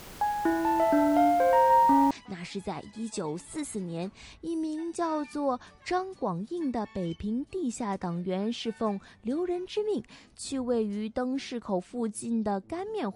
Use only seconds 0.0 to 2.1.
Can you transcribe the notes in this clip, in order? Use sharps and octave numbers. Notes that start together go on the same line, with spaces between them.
G#5
E4
A5
E5
D4
F5
C5
A#5
A#5
C#4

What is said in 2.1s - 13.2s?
那是在一九四四年，一名叫做张广应的北平地下党员，是奉留人之命，去位于灯市口附近的干面湖。